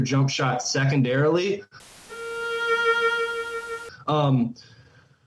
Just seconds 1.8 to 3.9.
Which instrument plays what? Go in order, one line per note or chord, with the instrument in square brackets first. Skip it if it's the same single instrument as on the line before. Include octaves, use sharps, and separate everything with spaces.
[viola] A#4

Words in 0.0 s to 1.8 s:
jump shot secondarily.